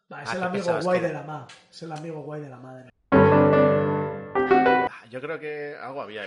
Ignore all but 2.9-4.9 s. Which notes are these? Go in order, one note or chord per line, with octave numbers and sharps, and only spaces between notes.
G2 D3 G3 C#4
D4
D4
G4
F#4
B4